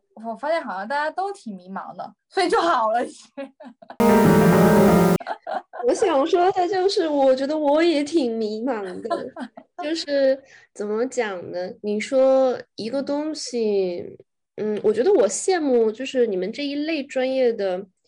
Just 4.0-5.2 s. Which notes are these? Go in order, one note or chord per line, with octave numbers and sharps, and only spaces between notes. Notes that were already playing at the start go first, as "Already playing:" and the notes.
Already playing: G#3 A#3
G3 A3
E3 F#3
F3 G3
F#3 G#3
G3 A3
F#3 G#3
F3 G3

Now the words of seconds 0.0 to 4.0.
我发现好像大家都挺迷茫的，所以就好了一些。